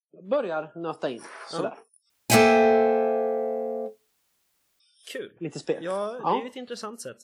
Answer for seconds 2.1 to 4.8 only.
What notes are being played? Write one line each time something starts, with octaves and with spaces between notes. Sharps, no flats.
A#3 A4 C5 E5 G5 G#5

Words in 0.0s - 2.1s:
börjar nöta in. Sådär.